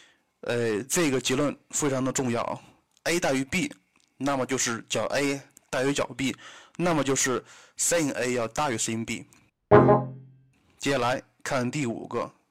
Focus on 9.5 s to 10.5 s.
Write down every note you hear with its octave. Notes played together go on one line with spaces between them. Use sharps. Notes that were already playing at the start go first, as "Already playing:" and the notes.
G#2 C3 F3 G#3 A3 C4
G#3